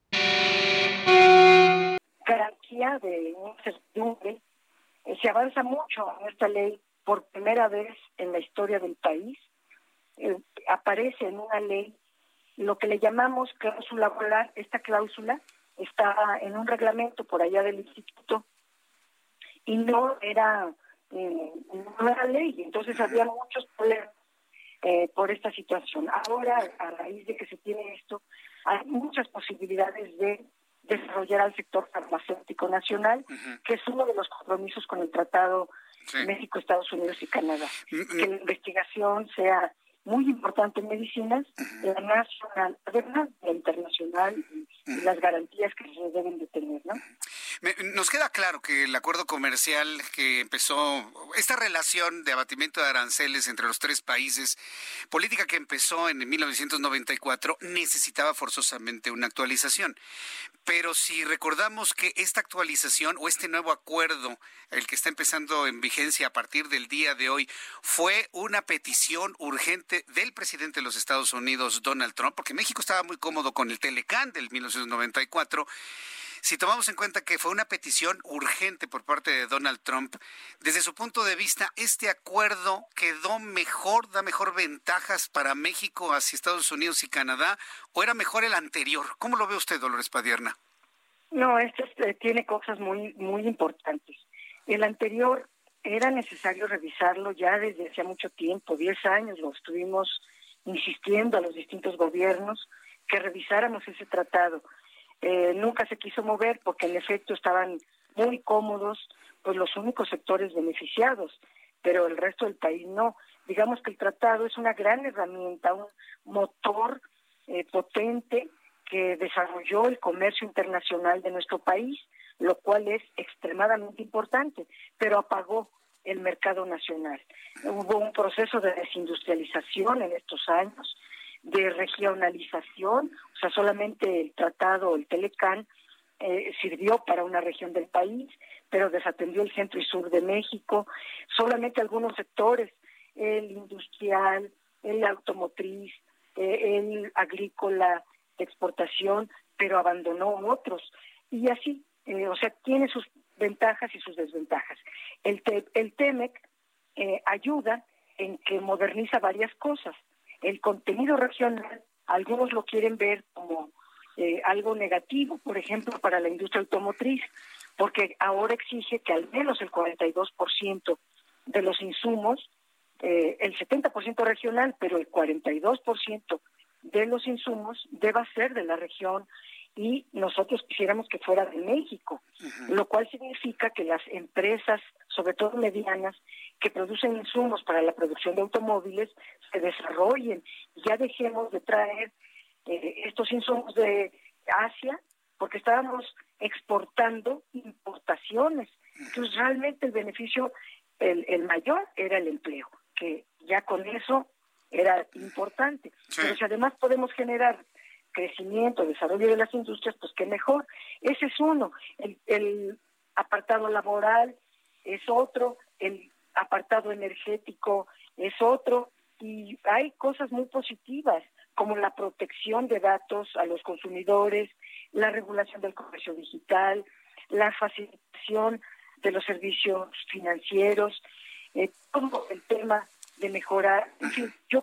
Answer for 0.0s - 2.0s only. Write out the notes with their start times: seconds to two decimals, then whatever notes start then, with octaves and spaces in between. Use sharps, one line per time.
0.13 G3 F#4
1.08 F3 F#4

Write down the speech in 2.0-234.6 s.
garantía de incertidumbre. Eh, se avanza mucho en esta ley por primera vez en la historia del país. Eh, aparece en una ley lo que le llamamos cláusula volar. Esta cláusula está en un reglamento por allá del instituto y no era eh, no era ley. Entonces había muchos problemas por esta situación. Ahora, a raíz de que se tiene esto, hay muchas posibilidades de desarrollar al sector farmacéutico nacional, que es uno de los compromisos con el Tratado México, Estados Unidos y Canadá. Que la investigación sea muy importante en medicinas, la nacional, además la internacional y las garantías que se deben de tener, ¿no? Nos queda claro que el acuerdo comercial que empezó, esta relación de abatimiento de aranceles entre los tres países, política que empezó en 1994, necesitaba forzosamente una actualización. Pero si recordamos que esta actualización o este nuevo acuerdo, el que está empezando en vigencia a partir del día de hoy, fue una petición urgente del presidente de los Estados Unidos, Donald Trump, porque México estaba muy cómodo con el Telecán del 1994 si tomamos en cuenta que fue una petición urgente por parte de Donald Trump, desde su punto de vista, ¿este acuerdo quedó mejor, da mejor ventajas para México hacia Estados Unidos y Canadá o era mejor el anterior? ¿Cómo lo ve usted, Dolores Padierna? No, este, tiene cosas muy, muy importantes. El anterior era necesario revisarlo ya desde hace mucho tiempo, 10 años lo estuvimos insistiendo a los distintos gobiernos que revisáramos ese tratado. Eh, nunca se quiso mover porque en efecto estaban muy cómodos pues los únicos sectores beneficiados, pero el resto del país no. Digamos que el tratado es una gran herramienta, un motor eh, potente que desarrolló el comercio internacional de nuestro país, lo cual es extremadamente importante, pero apagó el mercado nacional. Hubo un proceso de desindustrialización en estos años, de regionalización, o sea, solamente el tratado, el Telecán, eh, sirvió para una región del país, pero desatendió el centro y sur de México, solamente algunos sectores, el industrial, el automotriz, eh, el agrícola, de exportación, pero abandonó otros. Y así, eh, o sea, tiene sus ventajas y sus desventajas. El, el TEMEC ayuda en que moderniza varias cosas. El contenido regional, algunos lo quieren ver como eh, algo negativo, por ejemplo, para la industria automotriz, porque ahora exige que al menos el 42% de los insumos, eh, el 70% regional, pero el 42% de los insumos deba ser de la región y nosotros quisiéramos que fuera de México, lo cual significa que las empresas, sobre todo medianas, que producen insumos para la producción de automóviles, se desarrollen. Ya dejemos de traer eh, estos insumos de Asia, porque estábamos exportando importaciones. Entonces, realmente el beneficio, el, el mayor era el empleo, que ya con eso era importante. Pero si además podemos generar crecimiento, desarrollo de las industrias, pues qué mejor. Ese es uno. El, el apartado laboral es otro, el apartado energético es otro, y hay cosas muy positivas como la protección de datos a los consumidores, la regulación del comercio digital, la facilitación de los servicios financieros, eh, todo el tema de mejorar. En fin, yo